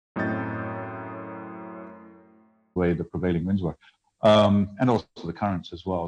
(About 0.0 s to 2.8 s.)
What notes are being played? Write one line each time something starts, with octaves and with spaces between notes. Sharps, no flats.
F#2 A2 C4 D#5 G6 A6